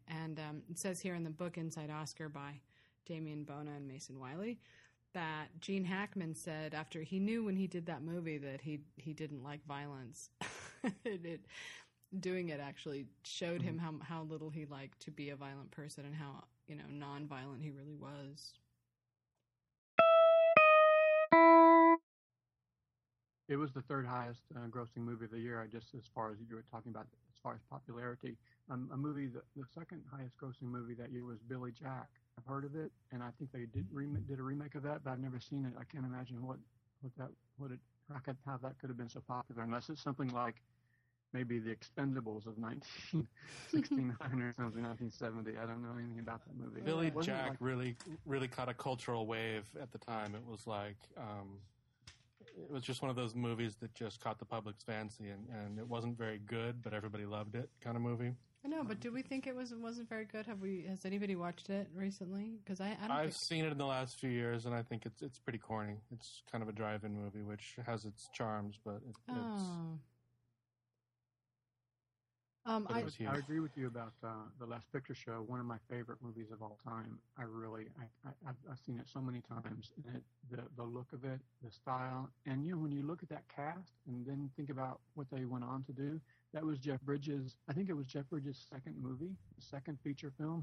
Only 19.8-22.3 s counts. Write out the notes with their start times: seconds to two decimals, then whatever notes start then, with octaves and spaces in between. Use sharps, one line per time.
19.99 E5
20.57 D#5
21.32 E4